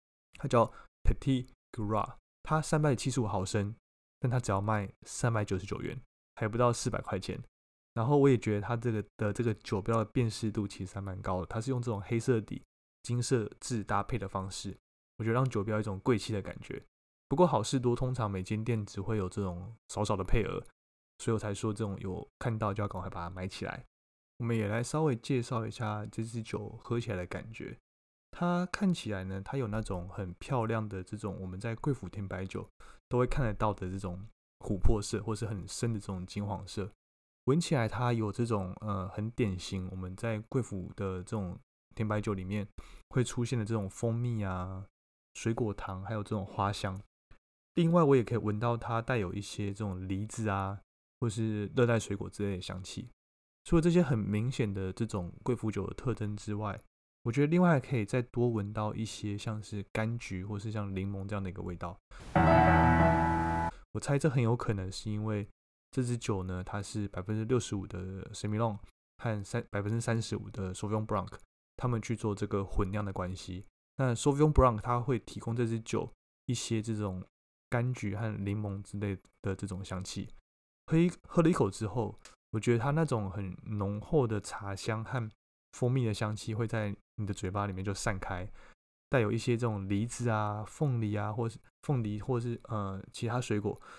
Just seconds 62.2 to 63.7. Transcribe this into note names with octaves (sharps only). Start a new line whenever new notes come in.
E2 F#5
B2 E5
F#5
E2
B2
E3 E5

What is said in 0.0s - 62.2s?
它叫 Petit Gras，它三百七十五毫升，但它只要卖三百九十九元，还不到四百块钱。然后我也觉得它这个的这个酒标的辨识度其实还蛮高的，它是用这种黑色底金色字搭配的方式，我觉得让酒标一种贵气的感觉。不过好事多通常每间店只会有这种少少的配额。所以我才说，这种有看到就要赶快把它买起来。我们也来稍微介绍一下这支酒喝起来的感觉。它看起来呢，它有那种很漂亮的这种我们在贵腐甜白酒都会看得到的这种琥珀色，或是很深的这种金黄色。闻起来它有这种呃很典型我们在贵腐的这种甜白酒里面会出现的这种蜂蜜啊、水果糖，还有这种花香。另外，我也可以闻到它带有一些这种梨子啊。或是热带水果之类的香气，除了这些很明显的这种贵腐酒的特征之外，我觉得另外还可以再多闻到一些像是柑橘或是像柠檬这样的一个味道。